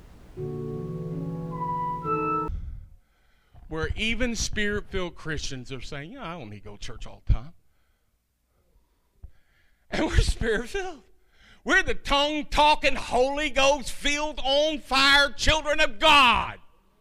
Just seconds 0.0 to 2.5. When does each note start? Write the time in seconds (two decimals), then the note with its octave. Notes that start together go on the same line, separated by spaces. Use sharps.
0.37 A#2 D3 F#4
0.74 E3
1.11 E3 C#4
1.53 B5
2.05 D#3 D#4 A4 E6